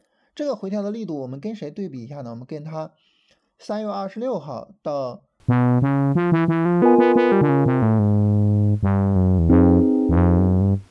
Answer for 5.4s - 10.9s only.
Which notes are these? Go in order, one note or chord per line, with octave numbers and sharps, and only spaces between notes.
B2
C#3
F3
E3
E3
F3
B3 F4 A#4 D#5 G#5
B3
B3
G3
D3
C#3
C3
A2
G#2
G2
F#2
E2
F2 C4 D#4 G#4 B4
E2
F2
F#2
G2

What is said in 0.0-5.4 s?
这个回调的力度，我们跟谁对比一下呢？我们跟它三月二十六号到